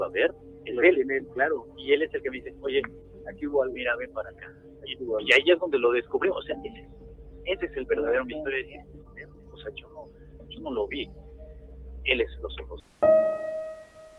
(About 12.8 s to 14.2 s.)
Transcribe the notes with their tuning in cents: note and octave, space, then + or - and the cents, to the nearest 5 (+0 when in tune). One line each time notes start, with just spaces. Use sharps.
D#5 +25